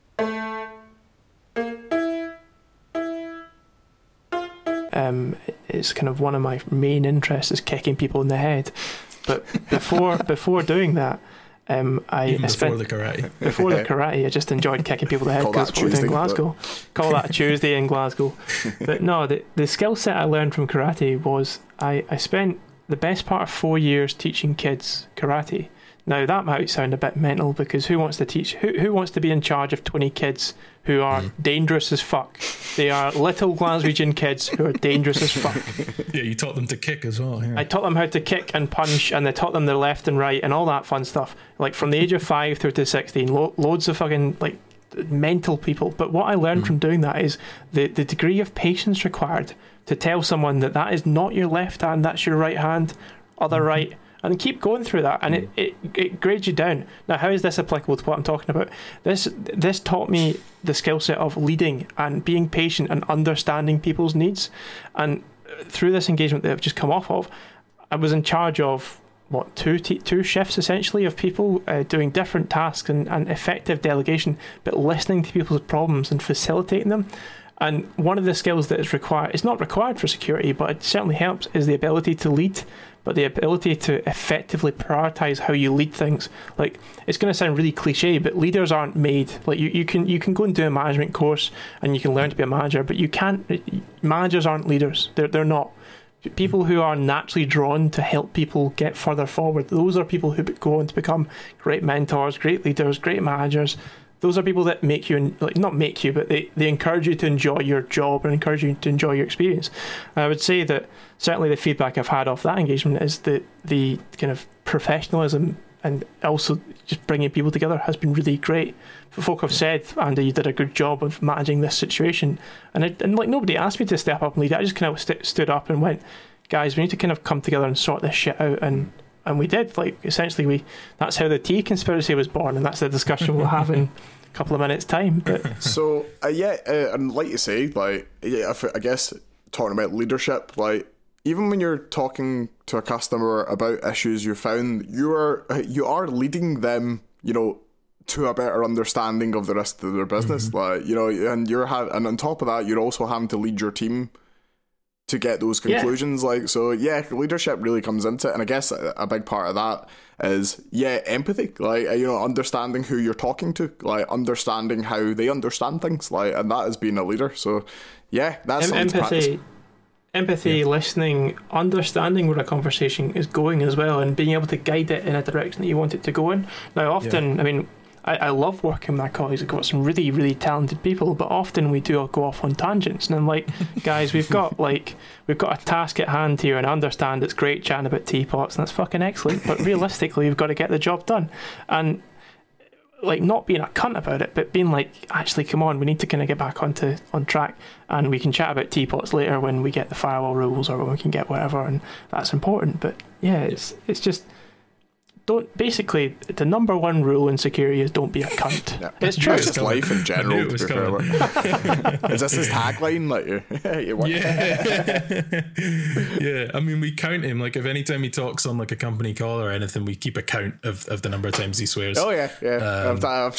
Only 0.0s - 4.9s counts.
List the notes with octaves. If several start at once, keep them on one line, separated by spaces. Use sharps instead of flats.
A3
A#3
E4
E4
F4
E4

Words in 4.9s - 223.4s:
um, it's kind of one of my main interests is kicking people in the head. But before before doing that, um, I, even before the karate before the karate, I just enjoyed kicking people in the head Call because what we in Glasgow. Call that a Tuesday in Glasgow. But no, the, the skill set I learned from karate was I, I spent the best part of four years teaching kids karate. Now that might sound a bit mental because who wants to teach? Who, who wants to be in charge of twenty kids who are mm. dangerous as fuck? They are little Glaswegian kids who are dangerous as fuck. yeah you taught them to kick as well yeah. I taught them how to kick and punch, and I taught them their left and right and all that fun stuff. Like from the age of five through to sixteen, lo- loads of fucking like mental people. But what I learned mm. from doing that is the the degree of patience required to tell someone that that is not your left hand, that's your right hand, other mm. right. And keep going through that, and it, it, it grades you down. Now, how is this applicable to what I'm talking about? This this taught me the skill set of leading and being patient and understanding people's needs. And through this engagement that I've just come off of, I was in charge of what two t- two shifts essentially of people uh, doing different tasks and, and effective delegation, but listening to people's problems and facilitating them. And one of the skills that is required, it's not required for security, but it certainly helps, is the ability to lead, but the ability to effectively prioritize how you lead things. Like it's going to sound really cliche, but leaders aren't made. Like you, you can you can go and do a management course and you can learn to be a manager, but you can't. Managers aren't leaders. They're they're not people who are naturally drawn to help people get further forward. Those are people who go on to become great mentors, great leaders, great managers. Those are people that make you, like not make you, but they, they encourage you to enjoy your job and encourage you to enjoy your experience. And I would say that certainly the feedback I've had off that engagement is that the kind of professionalism and also just bringing people together has been really great. Folk have said, Andy, you did a good job of managing this situation, and it, and like nobody asked me to step up and lead. I just kind of st- stood up and went, guys, we need to kind of come together and sort this shit out, and and we did. Like essentially, we that's how the tea conspiracy was born, and that's the discussion we'll have in couple of minutes' time. But so uh, yeah, uh, and like you say, like yeah, if, I guess talking about leadership, like even when you're talking to a customer about issues you found, you are you are leading them, you know, to a better understanding of the rest of their business. Like you know, and you're ha- and on top of that, you're also having to lead your team to get those Yeah. conclusions. Like so, yeah, leadership really comes into it, and I guess a, a big part of that is yeah, empathy. Like you know, understanding who you're talking to, like understanding how they understand things. Like, and that is being a leader. So yeah, that's em- something to practice. empathy, empathy, listening, understanding where a conversation is going as well, and being able to guide it in a direction that you want it to go in. Now, often, I mean, I, I love working with my colleagues. I've got some really, really talented people, but often we do go off on tangents. And I'm like, guys, we've got like we've got a task at hand here, and I understand it's great chatting about teapots, and that's fucking excellent. But realistically, we've got to get the job done. And like not being a cunt about it, but being like, actually, come on, we need to kind of get back onto on track, and we can chat about teapots later when we get the firewall rules or when we can get whatever, and that's important. But yeah, it's it's just don't basically the number one rule in security is don't be a cunt. Yeah. It's true. It's just life in general. it was to be fair. is this his tagline? Like, you, you Yeah. yeah. I mean, we count him. Like, if anytime he talks on like a company call or anything, we keep a count of, of the number of times he swears. Oh yeah, yeah. Um, I've, I've